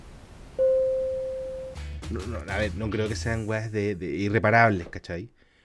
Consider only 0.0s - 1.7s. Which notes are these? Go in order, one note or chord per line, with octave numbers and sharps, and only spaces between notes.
C5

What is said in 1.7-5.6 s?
No, no, a ver, no creo que sean weas de, de irreparables, ¿cachai?